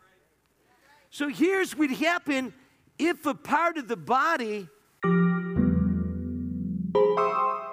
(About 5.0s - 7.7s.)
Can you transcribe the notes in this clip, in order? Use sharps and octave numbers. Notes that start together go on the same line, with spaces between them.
F3 G4 D6 F6 A#6
E2 C#3 F3 G3 A3 B3
G#4 C5 A#5 B5
E5 G5 C6 C#6 D#6 E6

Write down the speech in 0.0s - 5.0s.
So here's what happen if a part of the body